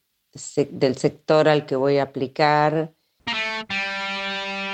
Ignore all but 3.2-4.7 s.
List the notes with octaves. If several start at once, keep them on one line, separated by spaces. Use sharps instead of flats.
A#3
A3
G3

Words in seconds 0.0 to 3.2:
se, del sector al que voy a aplicar